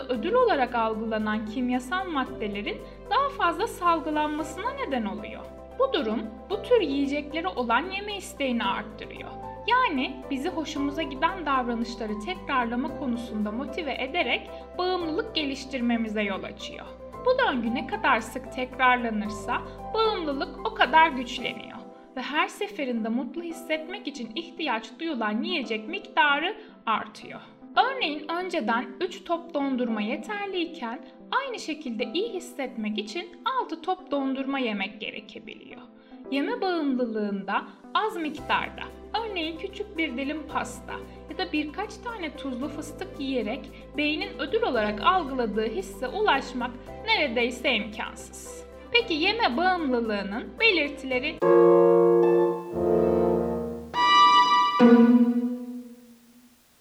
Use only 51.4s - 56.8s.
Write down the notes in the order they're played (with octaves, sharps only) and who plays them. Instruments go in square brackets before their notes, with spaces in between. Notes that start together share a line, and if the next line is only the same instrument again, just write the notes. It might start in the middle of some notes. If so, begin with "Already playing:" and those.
[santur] F3 A#3 C#5
A5
[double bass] D#2 [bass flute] F3 [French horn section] D#4 E4 A4
[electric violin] B5 D6
[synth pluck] A#3 B3 B4